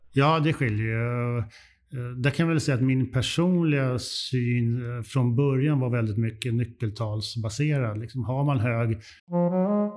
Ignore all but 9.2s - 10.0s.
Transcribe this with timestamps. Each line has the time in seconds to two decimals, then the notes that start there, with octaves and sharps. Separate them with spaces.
9.30 F3
9.50 F#3
9.68 G#3